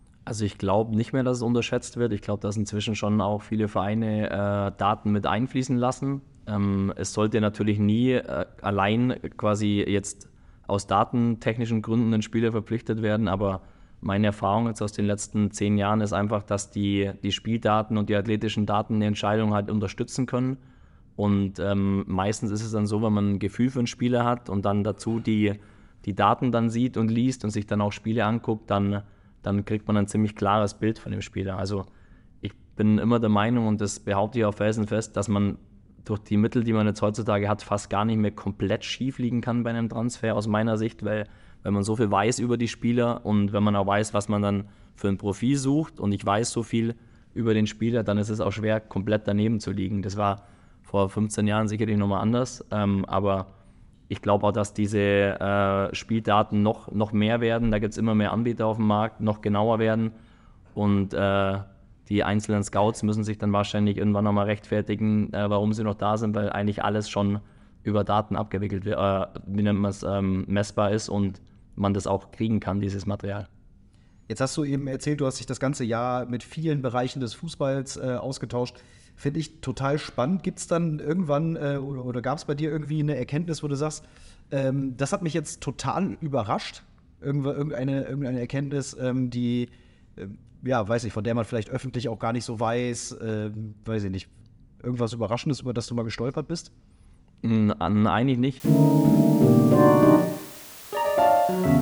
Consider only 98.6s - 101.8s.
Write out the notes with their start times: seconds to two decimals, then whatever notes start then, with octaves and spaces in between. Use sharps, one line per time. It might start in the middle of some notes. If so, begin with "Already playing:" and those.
98.64 D3 D#3 A3 C#4 D#4 E4
99.05 G3 A3 A#3 D4
99.41 A#2 C#3 A#3 B3 G4
99.56 A#3
99.71 D4 D#4 F#4 C5 D5
100.02 F3 D4 D#4 G4 D#5
100.93 G#4 D5 A#5
101.05 D5 D#5
101.17 C#5 F5 A5
101.49 F#3
101.64 E2 C#3 E5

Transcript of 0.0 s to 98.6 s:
Also ich glaube nicht mehr, dass es unterschätzt wird. Ich glaube, dass inzwischen schon auch viele Vereine äh, Daten mit einfließen lassen. Ähm, es sollte natürlich nie äh, allein quasi jetzt aus datentechnischen Gründen ein Spieler verpflichtet werden, aber meine Erfahrung jetzt aus den letzten zehn Jahren ist einfach, dass die, die Spieldaten und die athletischen Daten die Entscheidung halt unterstützen können. Und ähm, meistens ist es dann so, wenn man ein Gefühl für einen Spieler hat und dann dazu die, die Daten dann sieht und liest und sich dann auch Spiele anguckt, dann, dann kriegt man ein ziemlich klares Bild von dem Spieler. Also ich bin immer der Meinung und das behaupte ich auch felsenfest, dass man durch die Mittel, die man jetzt heutzutage hat, fast gar nicht mehr komplett schief liegen kann bei einem Transfer aus meiner Sicht, weil wenn man so viel weiß über die Spieler und wenn man auch weiß, was man dann für ein Profil sucht und ich weiß so viel über den Spieler, dann ist es auch schwer, komplett daneben zu liegen. Das war vor 15 Jahren sicherlich nochmal anders, ähm, aber ich glaube auch, dass diese äh, Spieldaten noch, noch mehr werden. Da gibt es immer mehr Anbieter auf dem Markt, noch genauer werden und äh, die einzelnen Scouts müssen sich dann wahrscheinlich irgendwann nochmal rechtfertigen, äh, warum sie noch da sind, weil eigentlich alles schon über Daten abgewickelt wird, äh, wie nennt man es, ähm, messbar ist und man das auch kriegen kann, dieses Material. Jetzt hast du eben erzählt, du hast dich das ganze Jahr mit vielen Bereichen des Fußballs äh, ausgetauscht. Finde ich total spannend. Gibt es dann irgendwann äh, oder, oder gab es bei dir irgendwie eine Erkenntnis, wo du sagst, ähm, das hat mich jetzt total überrascht? Irgendeine, irgendeine Erkenntnis, ähm, die, äh, ja, weiß ich, von der man vielleicht öffentlich auch gar nicht so weiß, ähm, weiß ich nicht. Irgendwas Überraschendes, über das du mal gestolpert bist? Eigentlich nicht.